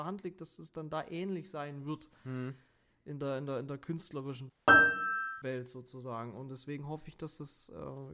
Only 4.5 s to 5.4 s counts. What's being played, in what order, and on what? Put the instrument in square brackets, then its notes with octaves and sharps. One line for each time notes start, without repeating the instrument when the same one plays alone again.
[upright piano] E6 G6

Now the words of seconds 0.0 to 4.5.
Hand liegt, dass es dann da ähnlich sein wird Hm. In der, in der, in der künstlerischen